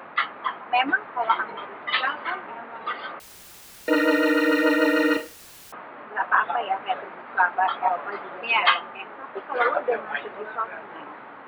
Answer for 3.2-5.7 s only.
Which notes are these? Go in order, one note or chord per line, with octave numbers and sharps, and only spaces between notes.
D4 D#4 A#4 B4 D#5 F6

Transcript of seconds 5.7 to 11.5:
nggak apa-apa ya kayak terbuka bah Eropa juga Iya. tapi kalau lo udah masuk di sosmed